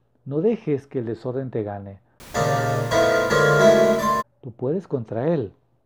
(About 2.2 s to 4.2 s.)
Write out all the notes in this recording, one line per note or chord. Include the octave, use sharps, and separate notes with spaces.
D#2 A#2 C#3 D4 D#4
F2 A2 F3 B3 D#4 E4
D3 E3 F3 G#3 A#3 C#4
F#2 F#3 G#3 A3 E4
D5 C6